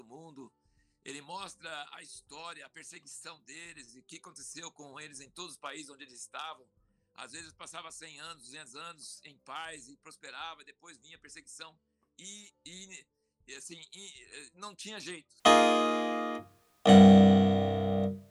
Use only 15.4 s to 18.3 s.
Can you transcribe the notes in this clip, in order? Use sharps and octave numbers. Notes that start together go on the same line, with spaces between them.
A#3 D#4 F4 G#4
C2 G2 F#5